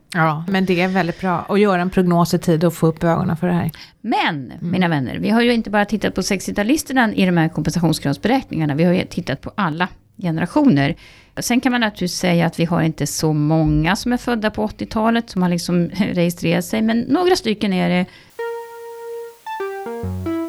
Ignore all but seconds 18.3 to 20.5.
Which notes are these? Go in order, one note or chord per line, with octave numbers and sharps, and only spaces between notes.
A#4
A5
G4
A#3
F#2
E4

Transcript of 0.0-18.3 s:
Ja, men det är väldigt bra att göra en prognos i tid och få upp ögonen för det här. Men, mm. mina vänner, vi har ju inte bara tittat på 60-talisterna i de här kompensationsgradsberäkningarna, vi har ju tittat på alla generationer. Sen kan man naturligtvis säga att vi har inte så många som är födda på 80-talet som har liksom registrerat sig, men några stycken är det.